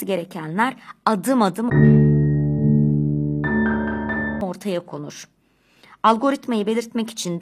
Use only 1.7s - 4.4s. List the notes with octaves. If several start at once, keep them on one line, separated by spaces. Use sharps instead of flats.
D2 D3 A3 A#6
D2 D3 A3
D2 D3 A3 A6
G6
G6
A6